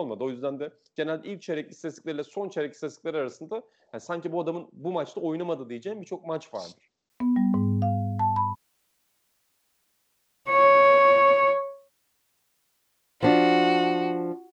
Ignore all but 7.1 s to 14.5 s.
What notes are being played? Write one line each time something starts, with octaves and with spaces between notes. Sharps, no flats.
B3
G3
G#2
F5
A5
B5
C#5
F3 D4 F#4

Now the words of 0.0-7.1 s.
olmadı. O yüzden de genelde ilk çeyrek istatistikleriyle son çeyrek istatistikleri arasında yani sanki bu adamın bu maçta oynamadı diyeceğim birçok maç vardır.